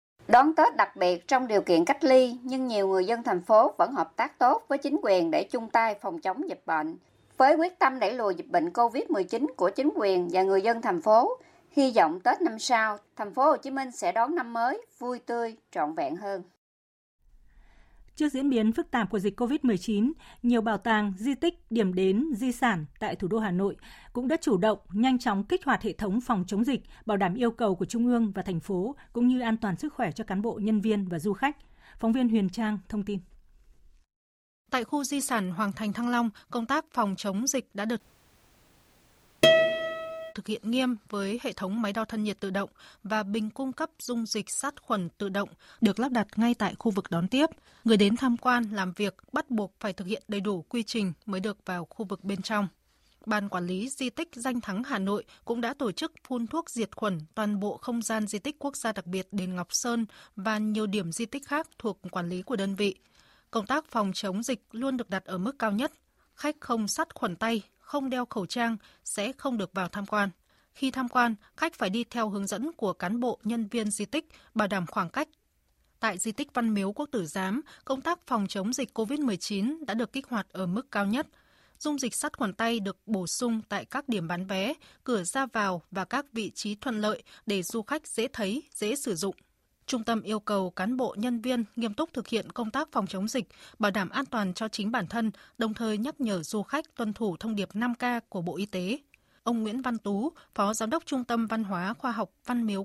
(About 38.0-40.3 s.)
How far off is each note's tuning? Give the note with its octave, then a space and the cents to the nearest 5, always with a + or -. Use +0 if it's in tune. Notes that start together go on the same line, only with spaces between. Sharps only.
E5 -30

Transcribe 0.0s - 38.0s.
Đón Tết đặc biệt trong điều kiện cách ly, nhưng nhiều người dân thành phố vẫn hợp tác tốt với chính quyền để chung tay phòng chống dịch bệnh. Với quyết tâm đẩy lùi dịch bệnh COVID-19 của chính quyền và người dân thành phố, hy vọng Tết năm sau, thành phố Hồ Chí Minh sẽ đón năm mới vui tươi, trọn vẹn hơn. Trước diễn biến phức tạp của dịch COVID-19, nhiều bảo tàng, di tích, điểm đến, di sản tại thủ đô Hà Nội cũng đã chủ động, nhanh chóng kích hoạt hệ thống phòng chống dịch, bảo đảm yêu cầu của Trung ương và thành phố, cũng như an toàn sức khỏe cho cán bộ, nhân viên và du khách. Phóng viên Huyền Trang thông tin. Tại khu di sản Hoàng Thành Thăng Long, công tác phòng chống dịch đã được